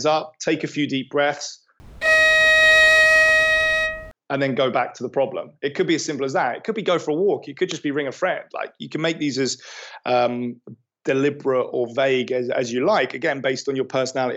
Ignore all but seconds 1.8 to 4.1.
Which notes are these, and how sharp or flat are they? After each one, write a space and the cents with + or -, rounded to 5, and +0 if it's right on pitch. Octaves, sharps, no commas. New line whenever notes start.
D#5 +25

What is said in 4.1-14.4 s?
and then go back to the problem. It could be as simple as that. It could be go for a walk. It could just be ring a friend. Like you can make these as um, deliberate or vague as, as you like, again, based on your personality